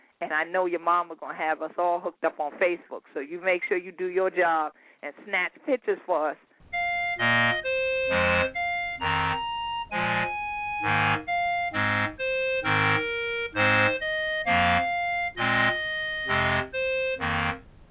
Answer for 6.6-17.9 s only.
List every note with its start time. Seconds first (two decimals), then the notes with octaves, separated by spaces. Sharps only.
6.73 F5
7.18 A#2 A#3 D#5
7.64 C5
8.09 F2 F3 G#3
8.55 F5
9.00 F2 D#3 C4 A#5
9.91 A#2 F3 G#3 G#5
10.82 G#2 D#3 A#3
11.27 F5
11.73 G#2 G#3 C4
12.18 C5
12.64 G#2 D#3 C4 A#4
13.55 G#2 G#3 C4 C5
14.01 D#5
14.46 F2 F3 A#3 F5
15.36 A#2 G#3 C4 D#5
16.27 F2 C3 G#3 C4
16.73 C5
17.19 F2 D#3 A#3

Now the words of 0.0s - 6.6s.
and I know your mama gonna have us all hooked up on Facebook. So you make sure you do your job and snatch pictures for us